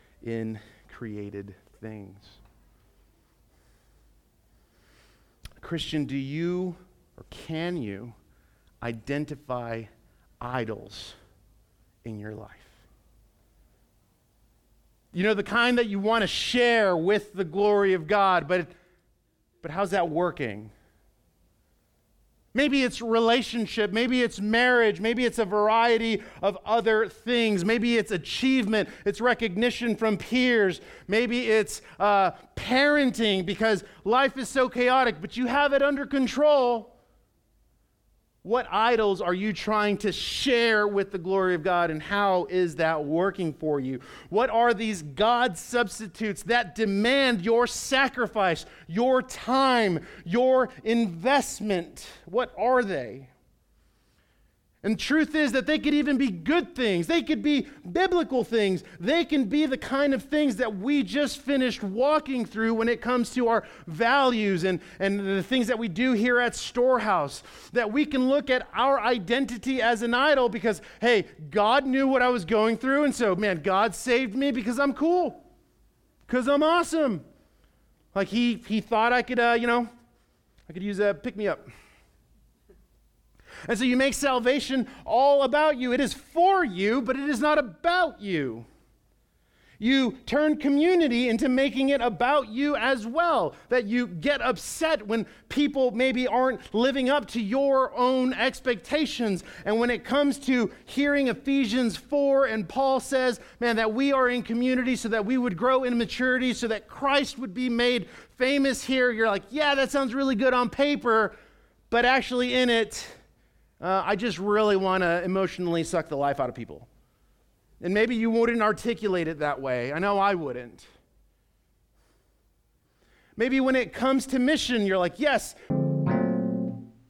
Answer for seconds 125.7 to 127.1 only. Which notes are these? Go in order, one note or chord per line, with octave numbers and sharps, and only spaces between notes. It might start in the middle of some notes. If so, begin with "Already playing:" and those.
Already playing: D3 F3 G#3 C4
A#2 F#3 A3 C4